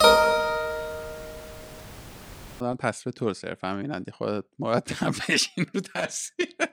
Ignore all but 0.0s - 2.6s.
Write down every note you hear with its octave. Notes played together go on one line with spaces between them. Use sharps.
A#4 D#5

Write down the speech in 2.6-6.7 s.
دارن تصویر تو رو صرفا می‌بینن. خودت مرتب بشین رو تصویر